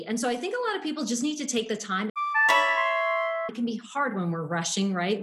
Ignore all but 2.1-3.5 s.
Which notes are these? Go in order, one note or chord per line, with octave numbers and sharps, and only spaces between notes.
D6
A5
C#5 E5 B5
C6